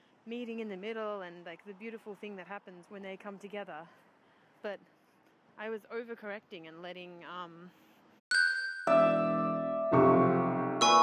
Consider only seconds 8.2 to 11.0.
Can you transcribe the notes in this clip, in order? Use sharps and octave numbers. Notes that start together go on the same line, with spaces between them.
F#6 G6
E1 D5 E5 E6
B1 C3 F3 C#6
A#2 B4 G#5 C#6 E6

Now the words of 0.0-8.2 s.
meeting in the middle and like the beautiful thing that happens when they come together. But I was overcorrecting and letting um,